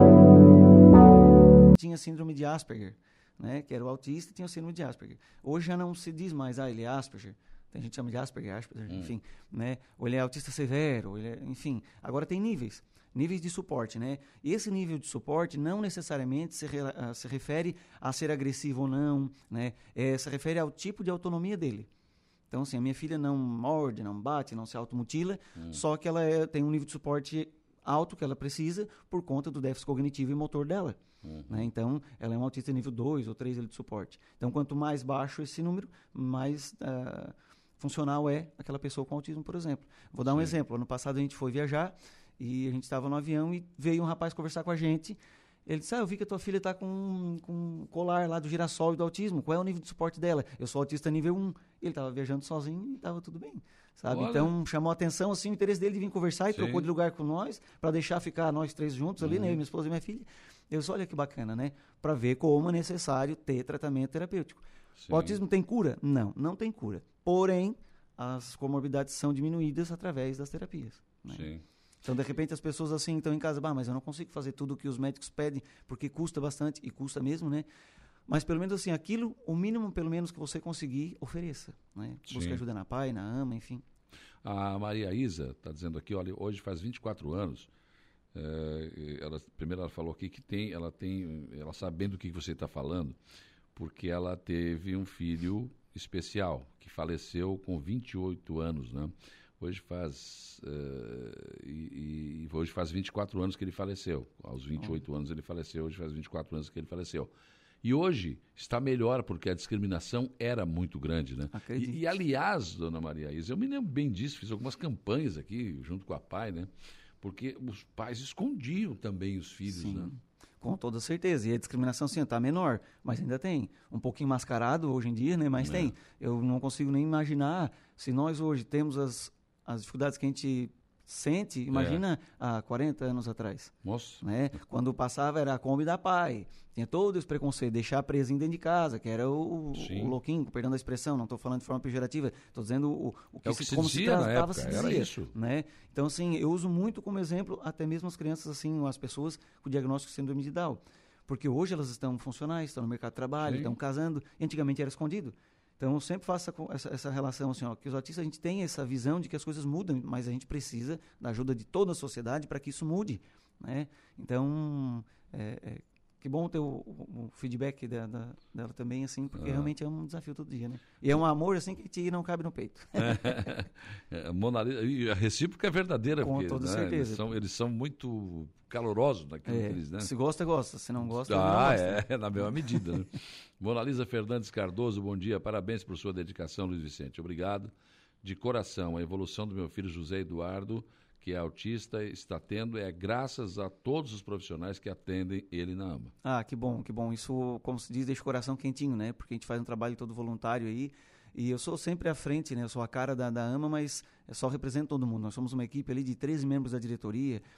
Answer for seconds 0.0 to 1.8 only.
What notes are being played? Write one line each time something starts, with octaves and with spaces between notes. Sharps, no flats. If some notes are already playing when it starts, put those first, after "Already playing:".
Already playing: G2 D3 F#3 B3 E4
D2 D3 F#3 B3